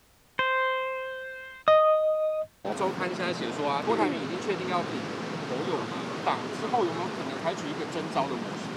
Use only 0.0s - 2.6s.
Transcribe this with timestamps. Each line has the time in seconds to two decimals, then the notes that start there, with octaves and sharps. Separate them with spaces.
0.39 C5
1.68 D#5 D#6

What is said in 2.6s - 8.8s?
周刊现在写说啊，郭台铭已经确定要挺侯友谊，党之后有没有可能？采取一个征召的模式？